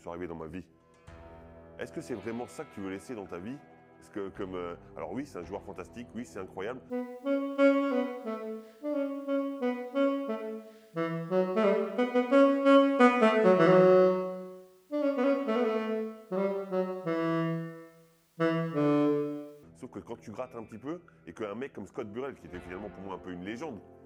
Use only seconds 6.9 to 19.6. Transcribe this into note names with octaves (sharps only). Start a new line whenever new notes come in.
B3
C#4
C#4
C#4
B3
A3
D4
C#4
C#4
B3
C#4
A3
E3
F#3
A3
G3
B3
B3
C#4
C#4
B3
A3
F#3
E3
F#3
D4
C#4
B3
C#4
A3
B3
A3
F#3
G3
F#3
E3
E3
D3